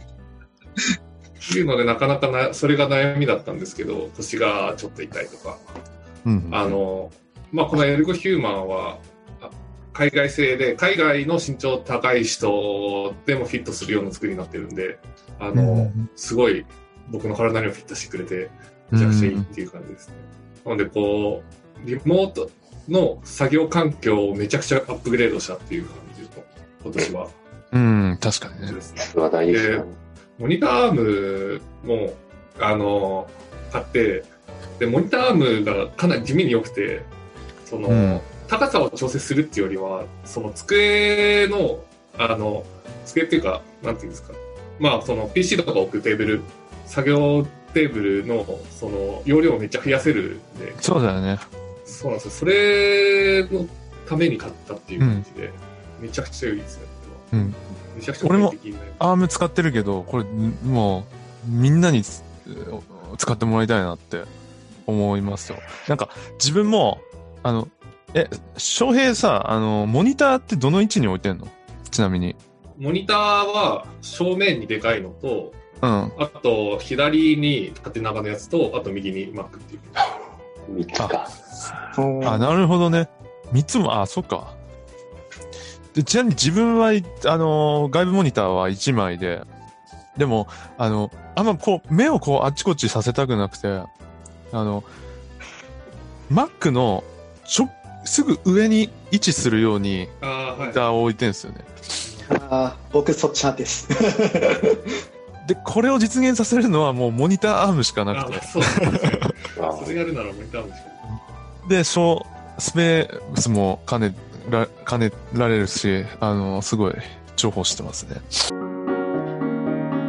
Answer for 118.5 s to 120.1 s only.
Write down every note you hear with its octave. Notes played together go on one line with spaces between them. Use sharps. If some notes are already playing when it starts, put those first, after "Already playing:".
Already playing: F#3 C#4 F#4 A#4
F#3
C#4 F#4 A#4
D#3
A#3 C#4
D#3
C#4